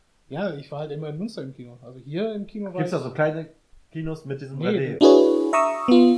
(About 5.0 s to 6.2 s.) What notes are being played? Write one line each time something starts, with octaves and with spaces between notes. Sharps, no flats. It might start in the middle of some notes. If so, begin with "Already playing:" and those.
D4 E4 F#4 G#4 B4 C#5
E5 A#5 C#6 D#6 E6
B3 F4